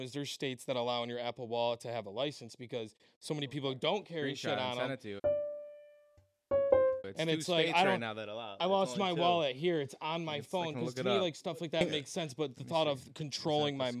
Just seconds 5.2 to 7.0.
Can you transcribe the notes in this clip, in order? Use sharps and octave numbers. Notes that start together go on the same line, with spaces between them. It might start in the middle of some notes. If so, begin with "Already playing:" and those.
D5
C#5
C5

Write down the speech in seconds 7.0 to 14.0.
It's and two it's like, I don't- now that allow. I lost my two. wallet here. It's on my It's- phone because to me, up. like stuff like that makes sense. But the thought of controlling my Scott.